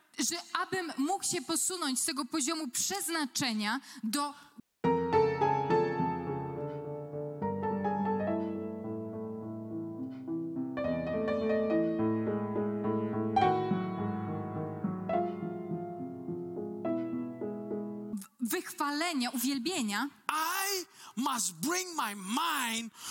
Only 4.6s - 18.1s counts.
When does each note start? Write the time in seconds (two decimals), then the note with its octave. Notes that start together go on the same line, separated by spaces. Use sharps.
4.84 F2 A#4 A#5
5.13 C#3 A4 A5
5.41 C#3 G#4 G#5
5.70 F3 A4 A5
5.99 F2
6.27 C#3
6.56 D3
6.84 D3
7.13 D3
7.41 G2 A#4 A#5
7.62 A4 A5
7.70 G3
7.84 G#4 G#5
7.99 G2
8.05 A4 A5
8.20 D#5
8.27 A3 E4 E5
8.55 A3
8.84 A2
9.13 A3
9.42 A2
9.70 E3
9.99 C3
10.27 E3
10.56 C3
10.77 D5
10.84 E2 D#5
11.07 D#5
11.13 A3
11.28 D5
11.41 A3
11.49 D#5
11.70 E3 D#5
11.99 A2
12.27 G#3
12.56 G#3
12.84 A2
13.13 A2
13.36 G5
13.41 D#3 F#4 F#5
13.71 F#3
13.98 G#2
14.27 D#3
14.55 D#3
14.84 F#3
15.09 E5
15.13 G#3 F4 F5
15.42 F3
15.71 F3
15.99 C3
16.28 F3
16.56 G#3
16.85 B2 E4 E5
17.13 B2
17.41 G#3
17.71 G#3